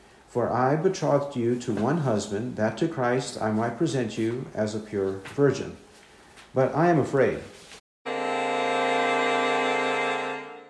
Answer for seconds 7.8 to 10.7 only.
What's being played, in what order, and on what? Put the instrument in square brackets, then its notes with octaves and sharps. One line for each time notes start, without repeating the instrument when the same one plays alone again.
[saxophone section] D3 G#3 A#3 C4